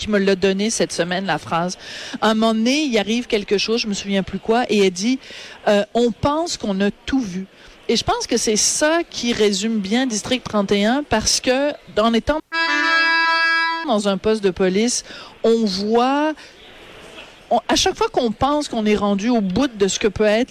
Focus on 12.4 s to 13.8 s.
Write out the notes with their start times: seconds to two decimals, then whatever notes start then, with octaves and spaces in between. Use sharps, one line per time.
12.53 E4
12.68 D4
12.82 E4
13.26 E4